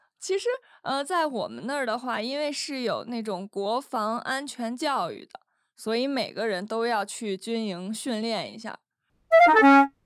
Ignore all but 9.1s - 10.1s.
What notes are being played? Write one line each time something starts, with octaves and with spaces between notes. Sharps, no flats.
E5
F5
D#4
A4
C#4